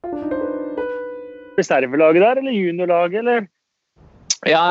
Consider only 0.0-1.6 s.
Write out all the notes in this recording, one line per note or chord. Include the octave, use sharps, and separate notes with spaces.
F4
D4
D#4
C5
B4
B4